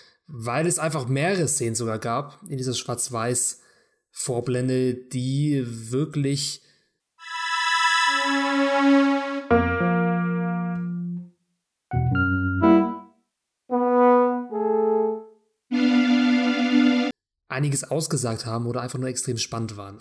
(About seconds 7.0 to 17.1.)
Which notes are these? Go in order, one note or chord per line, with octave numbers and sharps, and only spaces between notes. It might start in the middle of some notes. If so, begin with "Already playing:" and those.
B5 E6 G#6 A6
C#4
F2 A#3
F3
E2 B2 F#5
F#2 F6
G3 A#3 E4 F#5
B3
A3 G#4 A4
B3 D4 F5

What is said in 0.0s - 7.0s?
Weil es einfach mehrere Szenen sogar gab in dieser Schwarz-Weiß-Vorblende, die wirklich